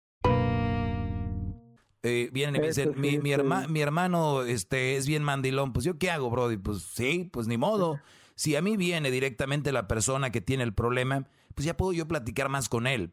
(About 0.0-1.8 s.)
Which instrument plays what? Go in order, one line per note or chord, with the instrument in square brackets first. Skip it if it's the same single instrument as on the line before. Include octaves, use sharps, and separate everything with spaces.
[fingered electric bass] D1 F#2 D4 [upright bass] B2 [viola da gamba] A#3 [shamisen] B4